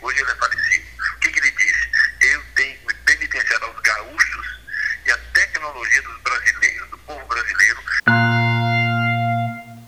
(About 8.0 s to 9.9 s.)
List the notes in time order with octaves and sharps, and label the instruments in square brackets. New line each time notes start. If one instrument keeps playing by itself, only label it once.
[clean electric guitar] A#2 [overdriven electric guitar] F5 [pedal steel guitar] F#6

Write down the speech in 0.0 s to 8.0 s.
Hoje ele é falecido. O que, que ele disse? Eu tenho que me penitenciar aos gaúchos e a tecnologia dos brasileiros, do povo brasileiro